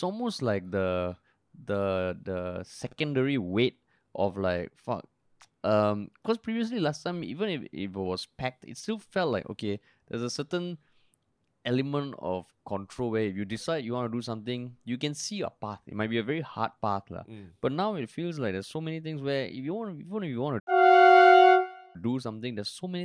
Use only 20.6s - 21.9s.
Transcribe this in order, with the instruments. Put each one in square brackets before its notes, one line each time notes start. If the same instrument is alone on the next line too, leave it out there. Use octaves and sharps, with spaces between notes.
[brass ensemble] F#4 F5 F#5